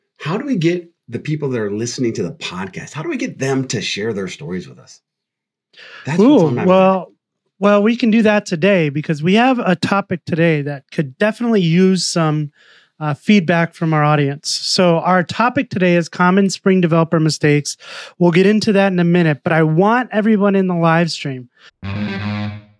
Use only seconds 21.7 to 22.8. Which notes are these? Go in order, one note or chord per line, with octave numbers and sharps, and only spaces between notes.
G2
G#2
G3
G#2